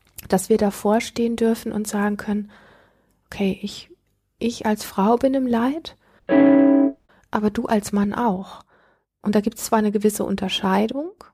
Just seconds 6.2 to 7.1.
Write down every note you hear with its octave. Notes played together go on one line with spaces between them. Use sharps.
C#4 D#4 E4 G4 A4 C#5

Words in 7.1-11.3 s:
aber du als Mann auch. Und da gibt es zwar eine gewisse Unterscheidung,